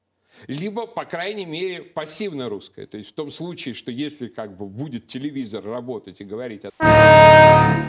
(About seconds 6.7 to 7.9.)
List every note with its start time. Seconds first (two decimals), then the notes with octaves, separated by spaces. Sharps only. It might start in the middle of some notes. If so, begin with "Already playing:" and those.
6.83 D1 D2 D#4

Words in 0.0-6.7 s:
либо, по крайней мере, пассивно русское. То есть в том случае, что если как бы будет телевизор работать и говорить о